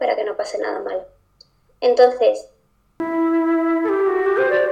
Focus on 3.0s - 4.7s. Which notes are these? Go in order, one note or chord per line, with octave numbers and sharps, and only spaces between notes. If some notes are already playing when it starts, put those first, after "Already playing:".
Already playing: E4
A4
G4
F#4
G4
C5
D5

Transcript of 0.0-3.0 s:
para que no pase nada mal. Entonces,